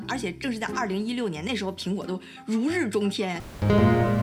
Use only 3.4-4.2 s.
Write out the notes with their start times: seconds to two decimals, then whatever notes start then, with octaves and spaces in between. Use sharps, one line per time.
3.62 G#2
3.70 G#3
3.78 A#2